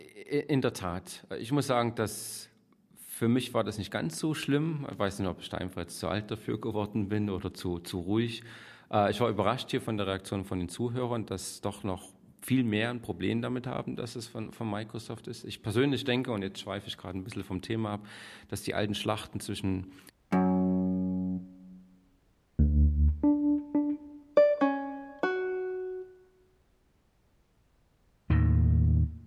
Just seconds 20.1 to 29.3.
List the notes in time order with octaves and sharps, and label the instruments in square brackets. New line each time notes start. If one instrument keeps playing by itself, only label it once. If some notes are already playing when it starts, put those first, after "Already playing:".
[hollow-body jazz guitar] F#2
[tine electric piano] D2
D4
D4
[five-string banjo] D5
C#4
F#4
[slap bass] D#2 A2 D#3